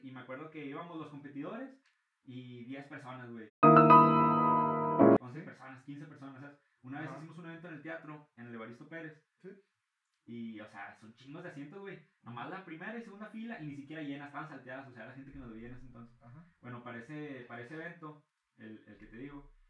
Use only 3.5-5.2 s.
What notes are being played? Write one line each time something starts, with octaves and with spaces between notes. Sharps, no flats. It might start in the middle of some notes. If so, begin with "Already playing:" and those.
D#3 A#3 E4 D#6
E6
B5 D#6
A#2 G#3 C#4 E4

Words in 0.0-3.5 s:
Y me acuerdo que íbamos los competidores y 10 personas, güey.